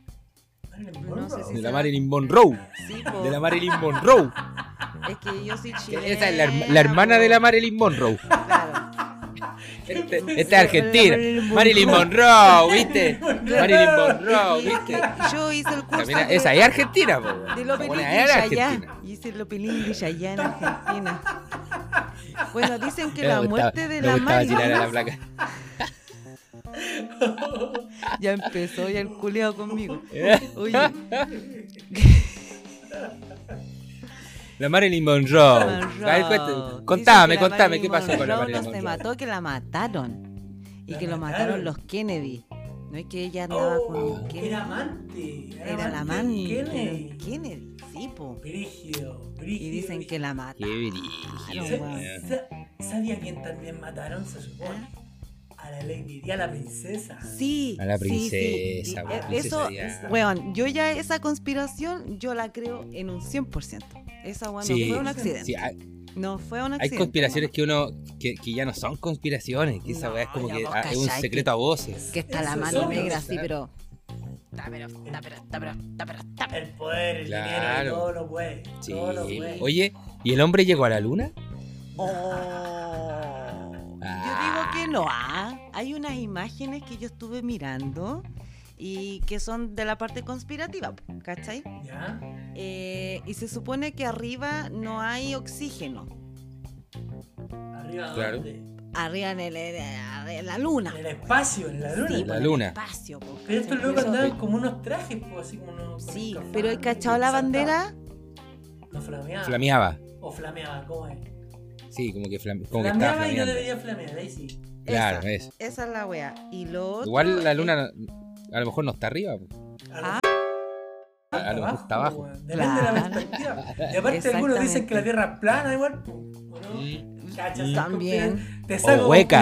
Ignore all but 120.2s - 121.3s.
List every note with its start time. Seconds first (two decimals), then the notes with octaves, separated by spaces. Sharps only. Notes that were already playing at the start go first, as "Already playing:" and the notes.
120.23 G4 C#5 E5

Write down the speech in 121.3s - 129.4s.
mejor A lo mejor está abajo. weón. Depende de la Claro. perspectiva. Y aparte algunos dicen que la. Tierra es plana igual, po, ¿o no? Cachas. También. Te saco O hueca.